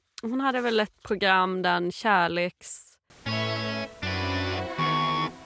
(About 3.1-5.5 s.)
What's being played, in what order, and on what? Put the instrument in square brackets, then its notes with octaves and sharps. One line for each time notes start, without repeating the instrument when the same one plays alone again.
[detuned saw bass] A2 [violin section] A3 B4 E5 [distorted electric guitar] C#4 C#5
[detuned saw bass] F#2 [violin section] C4 E4 F#4 [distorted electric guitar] D4 B4
[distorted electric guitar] E2 [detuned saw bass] D#3 [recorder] C#6